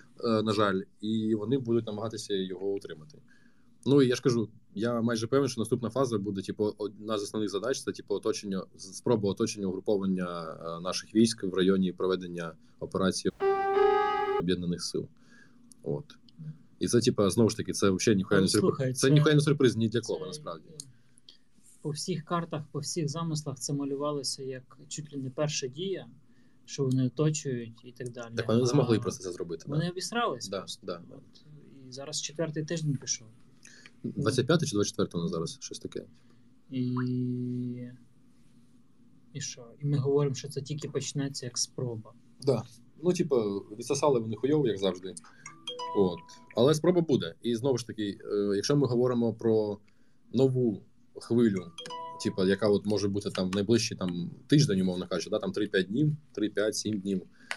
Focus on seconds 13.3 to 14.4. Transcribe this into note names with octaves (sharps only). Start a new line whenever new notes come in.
G4
G4 G#4